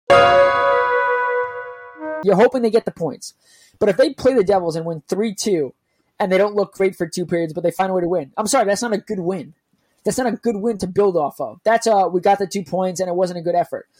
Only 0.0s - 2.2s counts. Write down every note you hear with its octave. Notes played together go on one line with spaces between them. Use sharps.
B4 C#5 F5 D#6
D#4